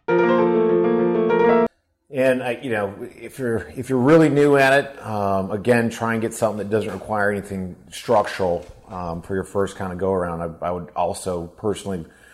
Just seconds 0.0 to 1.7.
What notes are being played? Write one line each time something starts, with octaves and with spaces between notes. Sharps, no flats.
F3 A#4
A#3 A#4
C5
F3 A4
A3
F3
A#3
F3
A3
F3 A#4
A#3 A#4
E5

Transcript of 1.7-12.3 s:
And I, you know, if you're if you're really new at it, um, again, try and get something that doesn't require anything structural um, for your first kind of go around. I, I would also personally